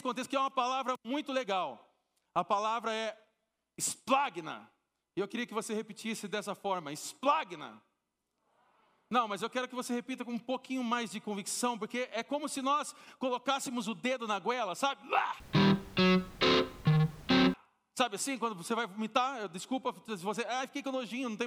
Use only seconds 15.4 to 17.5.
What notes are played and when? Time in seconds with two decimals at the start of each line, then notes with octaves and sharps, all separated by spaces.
15.55 D#3 G3
15.98 F#3
16.42 C4 F#4 A4 C5
16.87 D#3
17.30 F#3 C4